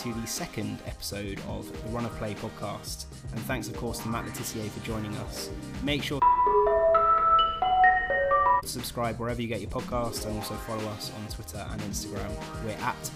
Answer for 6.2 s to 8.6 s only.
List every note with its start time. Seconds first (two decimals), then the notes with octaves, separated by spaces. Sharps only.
6.22 B5
6.47 G#4
6.67 E5
6.95 E6
7.18 E6
7.39 F#7
7.62 F#5
7.84 A#6
8.10 C#5
8.31 D6
8.46 B5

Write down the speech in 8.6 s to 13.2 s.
to subscribe wherever you get your podcast and also follow us on Twitter and Instagram. We're at